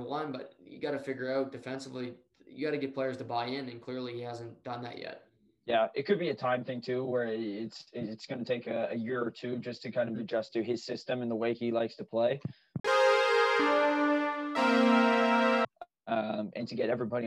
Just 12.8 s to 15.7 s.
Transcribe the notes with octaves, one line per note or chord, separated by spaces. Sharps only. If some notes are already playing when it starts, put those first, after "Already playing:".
G#4 A#4 C5
D4
A#3 C4 A#4 E5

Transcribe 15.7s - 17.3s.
um, and to get everybody